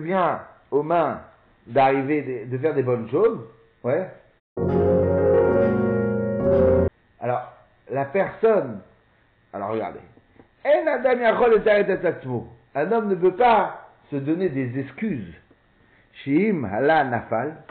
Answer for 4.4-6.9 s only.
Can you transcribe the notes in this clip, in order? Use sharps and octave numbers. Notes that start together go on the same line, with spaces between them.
F#2 C#3 F3 A#3 F#4 A#4
F4 G#4
G#4 C5
A#4 C#5
G#4 C5
F#4 A#4
A#2 G#3 A#4 C#5
F2 C3 F#3 A#3 C#5
C5
A#4 C#5